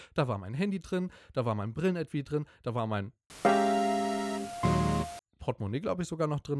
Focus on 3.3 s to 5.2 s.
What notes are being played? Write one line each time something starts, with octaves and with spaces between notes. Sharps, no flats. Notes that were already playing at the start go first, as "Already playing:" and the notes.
G#3 C#4 G4 E5 F5 A#5
D#2 A#2 F#3 G#3 C6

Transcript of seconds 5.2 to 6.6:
Portemonnaie, glaube ich, sogar noch drin.